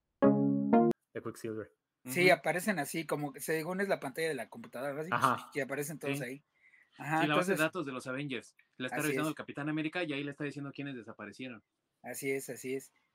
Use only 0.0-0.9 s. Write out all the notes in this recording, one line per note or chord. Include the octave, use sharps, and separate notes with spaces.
C#3 G#3 C#4
D#3 A#3 F4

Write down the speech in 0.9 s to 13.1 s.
de Quicksilver. Sí, aparecen así, como que según es la pantalla de la computadora, así, Ajá. y aparecen todos Sí. ahí. Ajá, Sí, la base de datos de los Avengers. Le está revisando es. el Capitán América y ahí le está diciendo quiénes desaparecieron. Así es, así es.